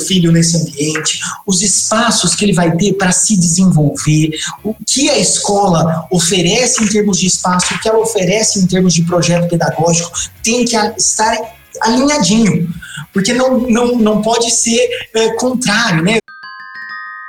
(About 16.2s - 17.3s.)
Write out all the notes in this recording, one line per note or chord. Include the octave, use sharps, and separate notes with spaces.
D#6 G6
C6 G#6
D#6 A6
G6 A#6
A6
D#6 A#6
D#6